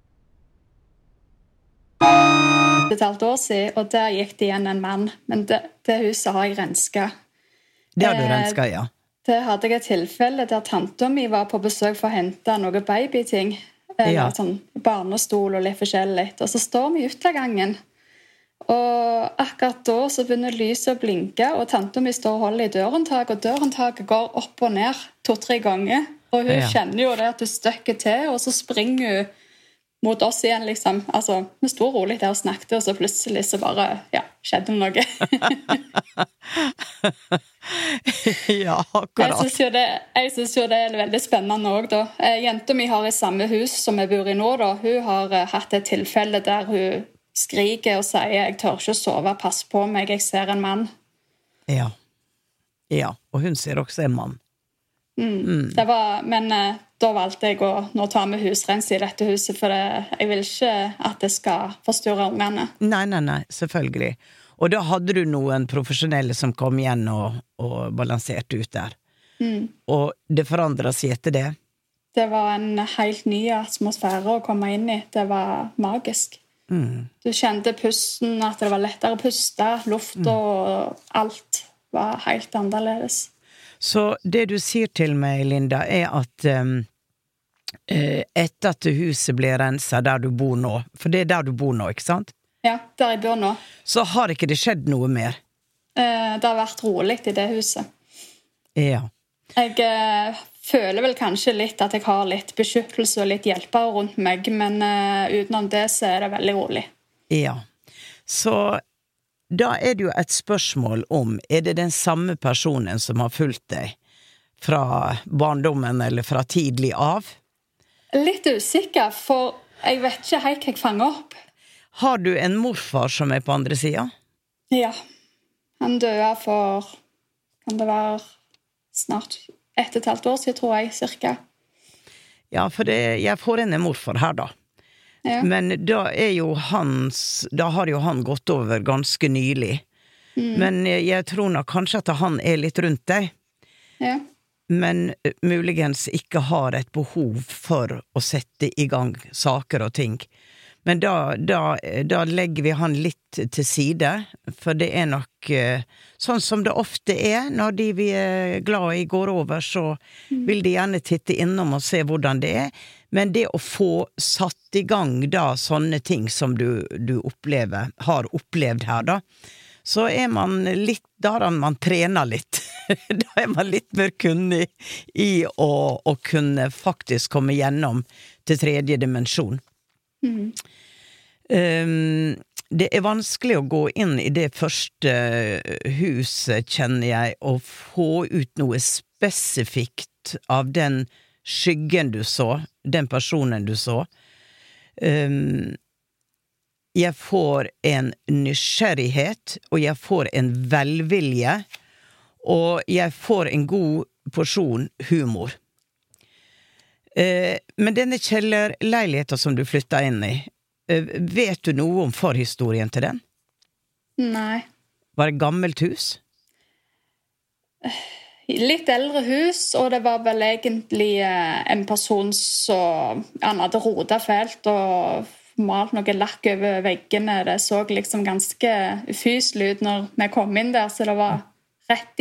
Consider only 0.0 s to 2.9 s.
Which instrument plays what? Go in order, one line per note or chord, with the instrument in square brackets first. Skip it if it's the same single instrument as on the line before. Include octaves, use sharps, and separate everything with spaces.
[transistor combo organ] D3 D#4 [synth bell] E4 F5 G#5 [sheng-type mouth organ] D#6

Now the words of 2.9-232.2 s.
og et halvt år siden, og der gikk det igjen en mann. Men det, det huset har jeg renska. Det har du Eh, renska, ja. Det hadde jeg et tilfelle der tanta mi var på besøk for å hente noen babyting. Ja. Sånn barnestol og litt forskjellig. Og så står vi i utegangen. Og akkurat da så begynner lyset å blinke, og tanta mi står og holder i dørhåndtaket, og dørhåndtaket går opp og ned to-tre ganger. Og hun Ja. kjenner jo det at hun støkker til, og så springer hun mot oss igjen, liksom. Altså, Vi sto rolig der og snakket, og så plutselig så bare ja, skjedde det noe. ja, Jeg akkurat. syns jo, jeg jo det er veldig spennende òg, da. Eh, Jenta mi har i samme hus som vi bor i nå, da. Hun har eh, hatt et tilfelle der hun skriker og sier 'jeg tør ikke sove, pass på meg, jeg ser en mann'. Ja. ja. Og hun ser også en mann. Det var, men eh, da valgte jeg å nå ta med husrens i dette huset, for det, jeg vil ikke at det skal forstyrre ungene. Nei, nei, nei, selvfølgelig. Og da hadde du noen profesjonelle som kom igjen og, og balanserte ut der. Og det forandra seg etter det. Det var en helt ny atmosfære å komme inn i. Det var magisk. Du kjente pusten, at det var lettere å puste. Lufta og alt var helt annerledes. Så det du sier til meg, Linda, er at em, eh, etter at huset ble rensa der du bor nå, for det er der du bor nå, ikke sant, Ja, der jeg bor nå. så har ikke det skjedd noe mer. Eh, Det har vært rolig i det huset. Ja. Jeg eh, føler vel kanskje litt at jeg har litt beskyttelse og litt hjelpere rundt meg, men utenom det så er det veldig rolig. Ja. Så da er det jo et spørsmål om er det den samme personen som har fulgt deg fra barndommen eller fra tidlig av? Litt usikker, for jeg vet ikke helt hva jeg fanger opp. Har du en morfar som er på andre sida? Ja. Han døde for Kan det være snart ett og et halvt år siden, tror jeg, cirka. Ja, for det, jeg får inn en morfar her, da. Ja. Men da er jo hans Da har jo han gått over ganske nylig. Men jeg, jeg tror nok kanskje at han er litt rundt deg, ja. men eh, muligens ikke har et behov for å sette i gang saker og ting. Men da, da, da legger vi han litt til side, for det er nok eh, sånn som det ofte er. Når de vi er glad i går over, så vil de gjerne titte innom og se hvordan det er. Men det å få satt i gang da sånne ting som du, du opplever, har opplevd her, da, så er man litt Da har man trena litt. da er man litt mer kunnig i å, å kunne faktisk komme gjennom til tredje dimensjon. Um, det er vanskelig å gå inn i det første huset, kjenner jeg, og få ut noe spesifikt av den skyggen du så, den personen du så. Um, jeg får en nysgjerrighet, og jeg får en velvilje, og jeg får en god porsjon humor. Eh, men denne kjellerleiligheta som du flytta inn i, eh, vet du noe om forhistorien til den? Nei. Var det gammelt hus? Litt eldre hus, og det var vel egentlig eh, en person som Han hadde rota fælt og malt noe lakk over veggene. Det så liksom ganske ufyselig ut når vi kom inn der, så det var rett